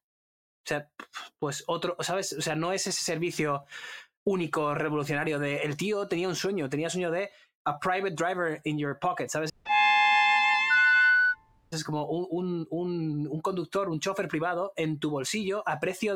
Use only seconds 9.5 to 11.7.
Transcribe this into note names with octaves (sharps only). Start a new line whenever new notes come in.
G#5 A5 C6
F#6